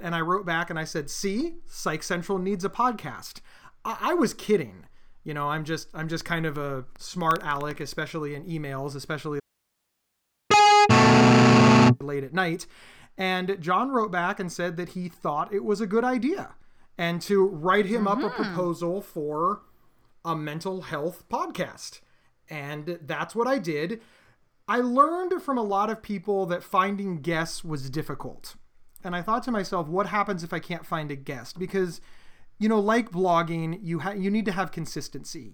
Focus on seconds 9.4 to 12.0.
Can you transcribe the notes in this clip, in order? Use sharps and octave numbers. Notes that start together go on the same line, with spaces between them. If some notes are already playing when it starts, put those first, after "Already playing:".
G#4 G#5
B2 A3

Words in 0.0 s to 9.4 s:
And I wrote back and I said, "See, Psych Central needs a podcast." I, I was kidding you know i'm just i'm just kind of a smart aleck especially in emails especially